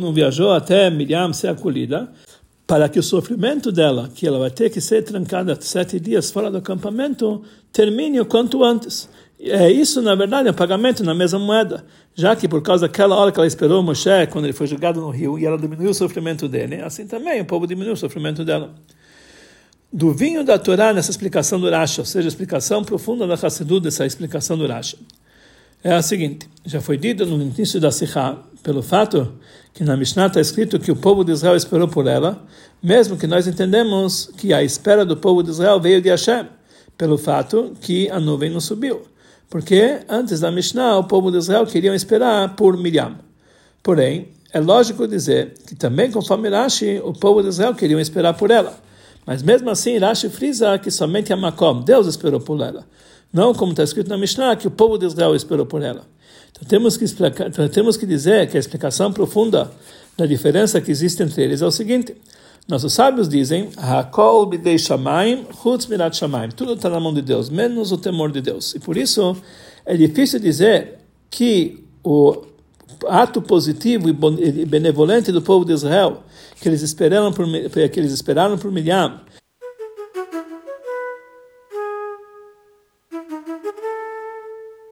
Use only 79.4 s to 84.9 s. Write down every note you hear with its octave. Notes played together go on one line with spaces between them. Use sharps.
B4
A4
G#4
F#4
E4
E4
C#5
B4
G#4
E4
D#4
E4
G#4
G#4
A4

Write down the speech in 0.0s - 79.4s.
não viajou até Miriam ser acolhida, para que o sofrimento dela, que ela vai ter que ser trancada sete dias fora do acampamento, termine o quanto antes. É isso, na verdade, é um pagamento na mesma moeda, já que por causa daquela hora que ela esperou Moshe, quando ele foi jogado no rio, e ela diminuiu o sofrimento dele, assim também o povo diminuiu o sofrimento dela. Do vinho da Torá nessa explicação do Rashi, ou seja, a explicação profunda da Hassidut dessa explicação do Rashi, é a seguinte, já foi dito no início da Sikha, pelo fato que na Mishnah está escrito que o povo de Israel esperou por ela, mesmo que nós entendemos que a espera do povo de Israel veio de Hashem, pelo fato que a nuvem não subiu. Porque antes da Mishnah, o povo de Israel queriam esperar por Miriam. Porém, é lógico dizer que também, conforme Rashi, o povo de Israel queriam esperar por ela. Mas mesmo assim, Rashi frisa que somente a Makom, Deus esperou por ela. Não como está escrito na Mishnah, que o povo de Israel esperou por ela. Então temos que, explicar, então, temos que dizer que a explicação profunda da diferença que existe entre eles é o seguinte. Nossos sábios dizem, bidei shamaim, chutz mirat. Tudo está na mão de Deus, menos o temor de Deus. E por isso é difícil dizer que o ato positivo e benevolente do povo de Israel, que eles esperaram por, que eles esperaram por Miriam,